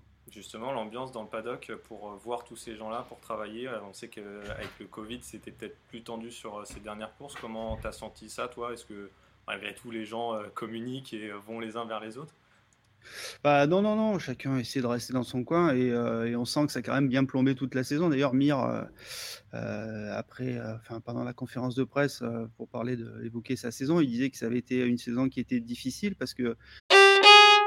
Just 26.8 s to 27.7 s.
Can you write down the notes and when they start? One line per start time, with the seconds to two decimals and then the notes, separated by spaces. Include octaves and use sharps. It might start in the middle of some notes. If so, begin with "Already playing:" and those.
26.90 G4
27.24 G#4